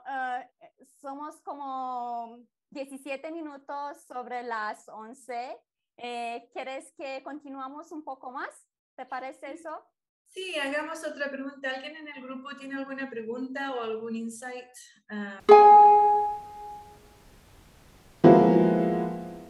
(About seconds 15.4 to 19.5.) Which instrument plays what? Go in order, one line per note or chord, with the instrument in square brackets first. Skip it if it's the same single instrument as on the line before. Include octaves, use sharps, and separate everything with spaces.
[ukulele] G#4 G#5
[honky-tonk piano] F3 G#3 A#3 B3 E4 F#4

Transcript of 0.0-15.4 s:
eh, somos como 17 minutos sobre las 11. Eh, ¿Quieres que continuamos un poco más? ¿Te parece eso? Sí, hagamos otra pregunta. ¿Alguien en el grupo tiene alguna pregunta o algún insight,